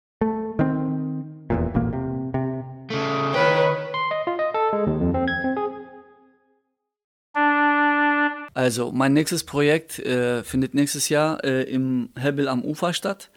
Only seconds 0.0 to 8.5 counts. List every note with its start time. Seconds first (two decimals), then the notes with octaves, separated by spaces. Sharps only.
0.21 A3
0.59 D#3 C4
1.50 D#1 E2 A#2
1.74 E1 A1 A#2 A#3
1.93 C3
2.34 C3
2.90 C#3 A3
3.34 D#3 B4 C#5 G5
3.94 C6
4.11 D#5
4.27 F4
4.39 D#5
4.54 A4
4.73 G#3
4.87 D#2
5.00 F2
5.14 C4
5.28 G#6
5.44 C4
5.57 G#4
7.35 D4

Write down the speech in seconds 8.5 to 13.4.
Also, mein nächstes Projekt äh, findet nächstes Jahr äh, im Hebel am Ufer statt.